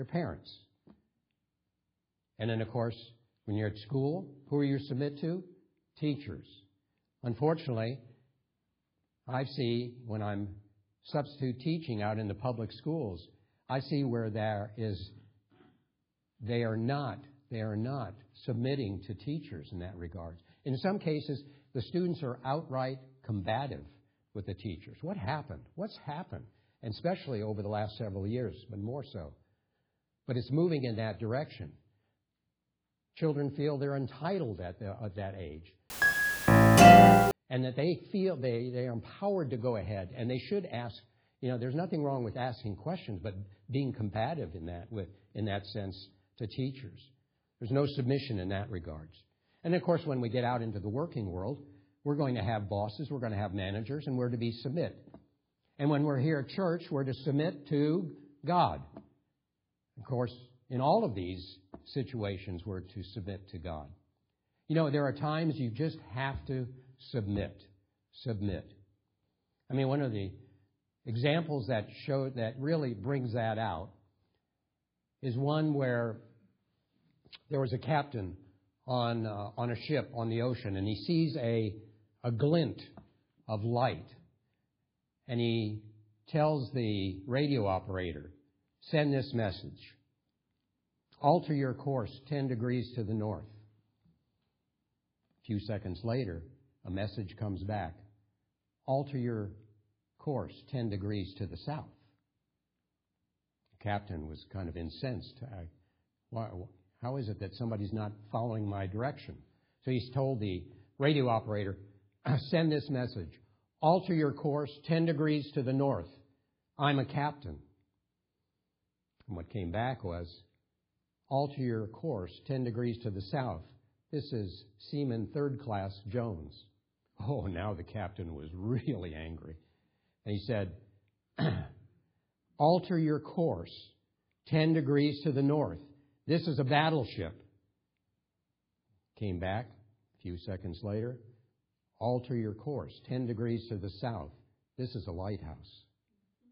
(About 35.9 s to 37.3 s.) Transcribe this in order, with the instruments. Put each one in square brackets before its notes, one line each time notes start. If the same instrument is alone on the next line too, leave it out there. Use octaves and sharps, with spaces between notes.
[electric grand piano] G#6
A1
[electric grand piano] A#1 G3 E7 [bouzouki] G4 B4 F5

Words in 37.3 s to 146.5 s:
and that they feel they, they are empowered to go ahead and they should ask you know there's nothing wrong with asking questions but being combative in that with in that sense to teachers there's no submission in that regards and of course when we get out into the working world we're going to have bosses we're going to have managers and we're to be submit and when we're here at church we're to submit to god of course in all of these situations, we're to submit to God. You know, there are times you just have to submit. Submit. I mean, one of the examples that show that really brings that out is one where there was a captain on uh, on a ship on the ocean, and he sees a a glint of light, and he tells the radio operator, "Send this message." Alter your course 10 degrees to the north. A few seconds later, a message comes back. Alter your course 10 degrees to the south. The captain was kind of incensed. I, why, how is it that somebody's not following my direction? So he's told the radio operator, send this message. Alter your course 10 degrees to the north. I'm a captain. And what came back was, alter your course 10 degrees to the south. This is Seaman Third Class Jones. Oh, now the captain was really angry. And he said, Alter your course 10 degrees to the north. This is a battleship. Came back a few seconds later. Alter your course 10 degrees to the south. This is a lighthouse.